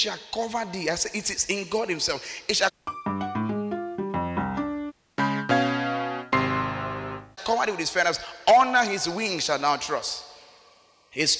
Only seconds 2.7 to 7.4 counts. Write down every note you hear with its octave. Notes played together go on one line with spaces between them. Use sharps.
D6
G2
F#5
A2
G#3
F4
G3
F2
C2
D4
C#3 G#3 B5 G6
B2 C#4 F5 G#6
G#1 C3 C6 C7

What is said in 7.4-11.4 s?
cover thee with His feathers. Under His wings shall thou trust. His